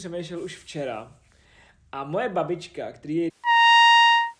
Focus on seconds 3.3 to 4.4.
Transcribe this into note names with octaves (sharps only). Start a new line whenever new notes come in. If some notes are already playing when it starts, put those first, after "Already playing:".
A#5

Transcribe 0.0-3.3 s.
přemýšlel už včera a moje babička, který je